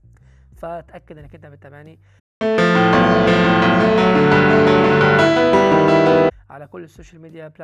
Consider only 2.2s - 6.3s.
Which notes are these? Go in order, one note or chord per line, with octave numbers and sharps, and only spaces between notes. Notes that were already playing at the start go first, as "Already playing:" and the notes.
A3
F3
A2
B1
A3
F3
A2
B1
A3
F#3
D3
G2
A3
F#3
D3
G2
E4
B3
G3
D#3
E4
B3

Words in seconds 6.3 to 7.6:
على كل ال social media